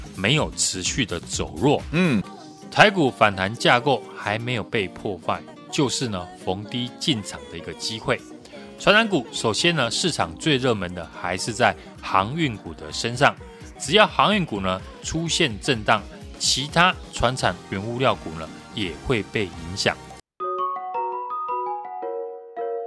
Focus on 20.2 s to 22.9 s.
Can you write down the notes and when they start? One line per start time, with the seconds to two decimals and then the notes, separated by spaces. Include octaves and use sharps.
20.40 F#4 C#5 D#6
20.58 C#6
20.76 F#5
20.94 F#4 B4 A#5
21.12 B5
21.30 D#6
21.48 F#4 B4 B5
21.66 G#5
21.85 F#5
22.02 F4 A#4 C#5
22.57 F4 A#4 C#5 F5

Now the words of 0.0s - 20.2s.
没有持续的走弱，嗯，台股反弹架构还没有被破坏，就是呢逢低进场的一个机会。传产股首先呢，市场最热门的还是在航运股的身上，只要航运股呢出现震荡。其他船产原物料股呢也会被影响。